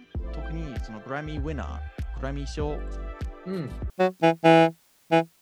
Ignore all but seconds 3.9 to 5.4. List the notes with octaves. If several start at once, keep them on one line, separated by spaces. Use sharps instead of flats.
F#3
E3
E3
E3